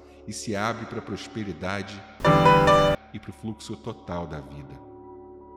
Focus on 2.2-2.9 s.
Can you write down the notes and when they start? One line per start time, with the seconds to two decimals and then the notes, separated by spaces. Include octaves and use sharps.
2.24 E2 D3 G3 B3 D5
2.45 B4
2.67 D5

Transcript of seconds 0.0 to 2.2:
e se abre para a prosperidade